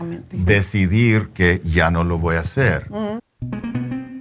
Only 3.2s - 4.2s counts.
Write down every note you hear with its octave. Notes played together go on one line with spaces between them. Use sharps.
B2
G#3
A#3
B2 B3
C4